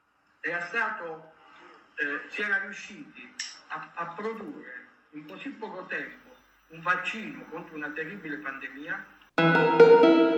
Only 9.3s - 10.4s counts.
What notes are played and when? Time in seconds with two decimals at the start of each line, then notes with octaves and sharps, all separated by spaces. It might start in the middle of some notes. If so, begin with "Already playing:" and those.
9.38 E3
9.55 A#4
9.80 A#4
10.03 E4